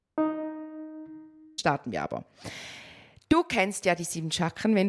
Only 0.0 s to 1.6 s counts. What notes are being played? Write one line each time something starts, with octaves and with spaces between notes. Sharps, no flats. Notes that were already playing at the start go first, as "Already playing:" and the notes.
D#4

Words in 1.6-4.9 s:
starten wir aber. Du kennst ja die sieben Chakren, wenn